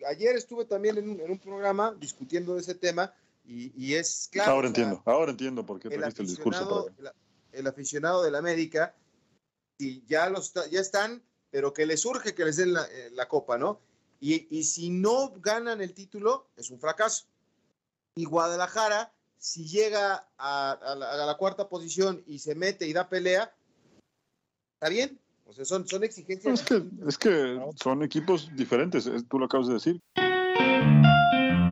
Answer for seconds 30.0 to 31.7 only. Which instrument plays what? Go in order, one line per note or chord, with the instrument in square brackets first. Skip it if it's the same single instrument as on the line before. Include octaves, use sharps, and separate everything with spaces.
[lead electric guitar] F#4
C4 A#4
D2
F5
C4
F2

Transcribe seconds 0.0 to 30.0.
ayer estuve también en un, en un programa discutiendo de ese tema y, y es claro. Ahora entiendo, ahora entiendo por qué el, el discurso. El, el, aficionado del América, y ya, los, ya están, pero que les surge que les den la, eh, la copa, ¿no? Y, si no ganan el título, es un fracaso. Y Guadalajara, si llega a, la, cuarta posición y se mete y da pelea, está bien. O sea, son, son exigencias. Es que, son equipos diferentes, tú lo acabas de decir,